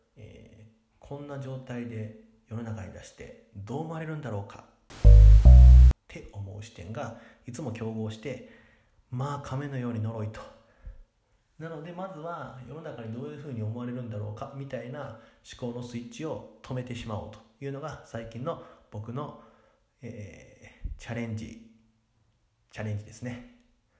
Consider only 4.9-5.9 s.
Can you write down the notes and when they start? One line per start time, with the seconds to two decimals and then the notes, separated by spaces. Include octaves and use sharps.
5.05 G#1
5.45 B1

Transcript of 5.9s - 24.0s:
て思う視点がいつも競合してまあ亀のように呪いと。なのでまずは世の中にどういうふうに思われるんだろうかみたいな思考のスイッチを止めてしまおうというのが最近の僕の、えー、チャレンジチャレンジですね。